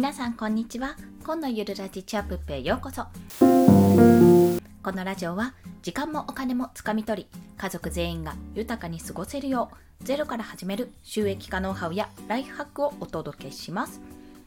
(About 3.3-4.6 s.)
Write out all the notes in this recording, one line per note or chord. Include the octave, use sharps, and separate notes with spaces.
C4 F4
G2
F3 A#3
F3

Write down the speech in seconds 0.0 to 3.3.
皆さんこんにちは。今のゆるラジチャップペへようこそ。